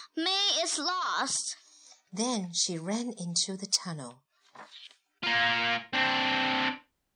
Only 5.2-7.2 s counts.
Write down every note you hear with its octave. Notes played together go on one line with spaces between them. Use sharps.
A#3 F4
C4 D4